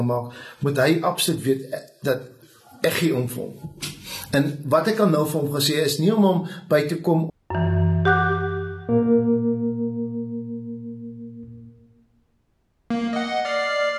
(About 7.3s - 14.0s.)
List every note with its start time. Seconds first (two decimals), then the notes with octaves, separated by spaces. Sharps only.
7.50 F#2 E3
8.05 G4 F#5 D6 F#6
8.89 A#2 A#3 A#4
12.90 A#3
13.13 D#5 F#5
13.45 D5 F6 C7